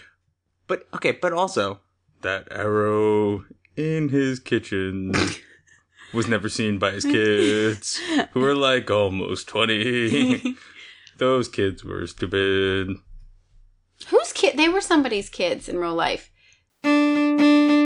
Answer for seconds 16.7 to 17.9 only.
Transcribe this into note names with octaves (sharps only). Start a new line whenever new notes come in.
D4
D4